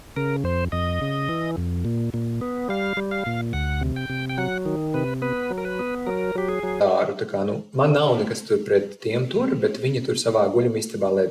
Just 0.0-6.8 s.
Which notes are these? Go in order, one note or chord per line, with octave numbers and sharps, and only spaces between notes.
C#3 A#4
F2 C5
F2 D#5
C#3
E3
F2
A#2
A#2
B3
G3 F5
G3
F5
A#2
D2 F#5
C3
G5
C3
G5
F#3 F#5
D#3
C3 B4
B3 B4
F#3
A#4
B4
B3
F#3 A#4
F#3 G4
G#4
F#3